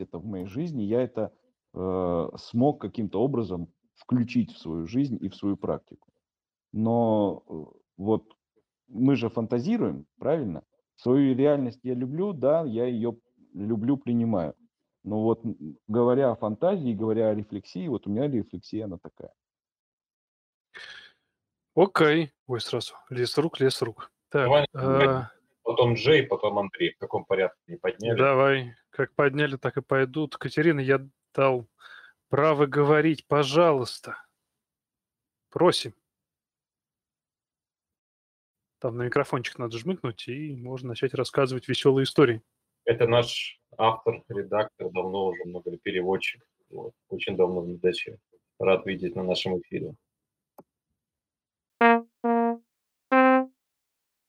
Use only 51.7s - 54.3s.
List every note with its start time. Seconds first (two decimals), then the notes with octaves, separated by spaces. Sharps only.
51.81 A#3
52.24 A#3
53.12 C4